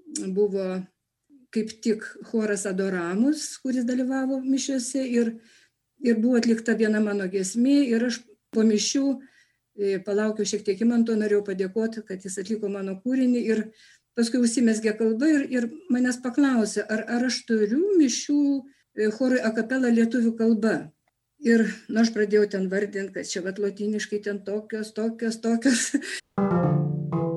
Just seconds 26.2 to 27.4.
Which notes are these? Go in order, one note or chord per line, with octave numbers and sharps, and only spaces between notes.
G3
F3
D3
E3